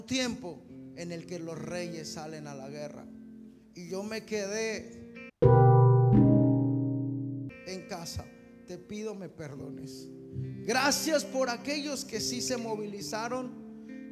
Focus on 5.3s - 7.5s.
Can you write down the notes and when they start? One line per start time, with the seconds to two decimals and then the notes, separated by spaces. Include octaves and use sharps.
5.42 B2 D3 G4 A#4 B4
6.13 G#3 C#4 D#4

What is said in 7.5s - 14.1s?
en casa. Te pido me perdones. Gracias por aquellos que sí se movilizaron